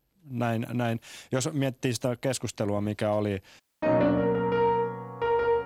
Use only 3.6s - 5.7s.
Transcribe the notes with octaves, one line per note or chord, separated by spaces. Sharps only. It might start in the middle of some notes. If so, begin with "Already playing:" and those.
B2 F#3 A#3 C#4 D#4 D#5
D4 D5
A#4
A#4
A#4
A#4
A#4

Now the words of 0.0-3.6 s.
näin, näin, jos miettii sitä keskustelua, mikä oli